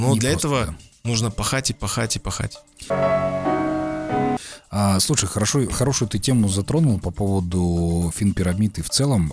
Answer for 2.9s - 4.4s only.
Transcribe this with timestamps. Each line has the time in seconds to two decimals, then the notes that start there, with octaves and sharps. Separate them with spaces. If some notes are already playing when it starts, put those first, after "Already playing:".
Already playing: F#2 C#3 F#3 C#5 E5
3.02 C#5 E5
3.45 D#4 F#4
4.09 C#3 G#3 B3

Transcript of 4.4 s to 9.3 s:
А, слушай, хорошо, хорошую ты тему затронул по поводу финпирамид и в целом.